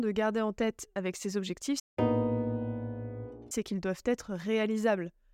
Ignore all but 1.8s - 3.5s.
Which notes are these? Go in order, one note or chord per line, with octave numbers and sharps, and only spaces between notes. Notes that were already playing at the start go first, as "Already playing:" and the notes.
A#1 A2 A#3 B3 D#4